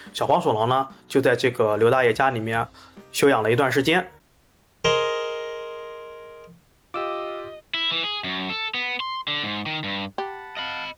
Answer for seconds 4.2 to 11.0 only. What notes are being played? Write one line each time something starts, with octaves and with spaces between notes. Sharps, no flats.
G#4 A#4 C5 D#5
F4 G4 D#5 D6 E6
E4
E3
G#4
F#2
A4
B3
C6
D3
G#2
D#3
G2
G4 F#5 A5 B5
D#5 F5 F#5 A5 B5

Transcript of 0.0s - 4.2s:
小黄鼠狼呢，就在这个刘大爷家里面休养了一段时间，